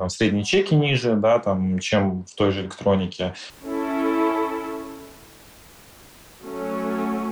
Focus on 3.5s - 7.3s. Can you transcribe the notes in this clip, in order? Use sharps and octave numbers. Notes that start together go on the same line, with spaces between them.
C#4 E4 A4
F#3 A3 C#4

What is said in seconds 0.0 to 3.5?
там средние чеки ниже, да, там, чем в той же электронике.